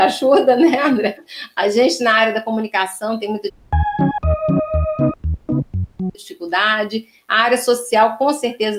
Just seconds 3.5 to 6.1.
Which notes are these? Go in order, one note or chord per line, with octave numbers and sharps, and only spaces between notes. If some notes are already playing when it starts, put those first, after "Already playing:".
D#2 G#5
D#3 F#3 C#4
D#2 D#5
D#3 F#3 C#4
D#2
C#3 B3 D#4
D#2
C#3 B3 D#4
F#2
F#3